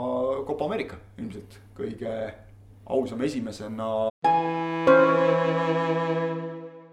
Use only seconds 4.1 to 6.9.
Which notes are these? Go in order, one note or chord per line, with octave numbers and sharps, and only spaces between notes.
E3 G#5
C#4 C5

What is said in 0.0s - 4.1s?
Copa Ameerika ilmselt kõige ausam esimesena